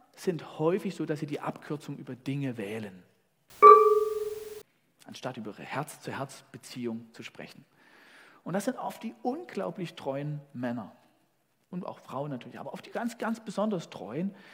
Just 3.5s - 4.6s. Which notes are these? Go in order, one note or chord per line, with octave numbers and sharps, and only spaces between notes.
G#4 A4